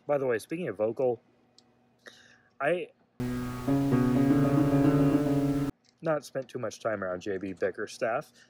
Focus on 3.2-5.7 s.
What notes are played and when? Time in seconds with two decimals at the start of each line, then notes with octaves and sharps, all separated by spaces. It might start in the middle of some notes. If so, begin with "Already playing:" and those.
Already playing: B2
3.67 C#3
3.92 B2
4.15 C#3
4.30 D3
4.44 C#3
4.57 D3
4.71 C#3
4.84 D3
4.98 C#3
5.12 D3
5.26 C#3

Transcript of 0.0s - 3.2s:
By the way speaking of vocal I